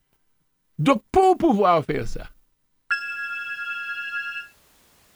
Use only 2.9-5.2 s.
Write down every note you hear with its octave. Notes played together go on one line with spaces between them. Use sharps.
F6 G#6 E7